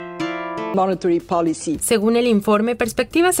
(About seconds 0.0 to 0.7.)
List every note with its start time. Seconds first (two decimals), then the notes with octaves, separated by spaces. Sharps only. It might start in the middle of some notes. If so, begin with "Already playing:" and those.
Already playing: F3 C5 E5
0.20 E4 D5 F5
0.57 A3